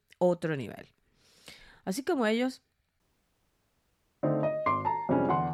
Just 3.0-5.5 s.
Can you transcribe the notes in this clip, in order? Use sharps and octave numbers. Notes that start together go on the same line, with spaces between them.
D3 A3 C4 D#4
D#5
G#1 C6 D6 C7
A5 A#5
F2 C3 G3 G#3 C#4 D4
E2 D3 F#5 C6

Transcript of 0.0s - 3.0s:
otro nivel. Así como ellos,